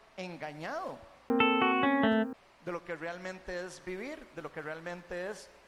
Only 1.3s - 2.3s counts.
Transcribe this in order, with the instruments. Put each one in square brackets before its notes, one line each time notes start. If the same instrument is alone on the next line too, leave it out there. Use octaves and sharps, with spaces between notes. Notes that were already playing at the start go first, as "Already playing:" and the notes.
Already playing: [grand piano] A#3 C4
[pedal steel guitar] A4
F#4
C#4
A3